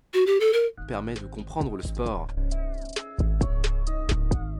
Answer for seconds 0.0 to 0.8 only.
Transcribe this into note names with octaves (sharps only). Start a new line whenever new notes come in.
F#4
G4
A4
A#4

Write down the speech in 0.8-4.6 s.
permet de comprendre le sport.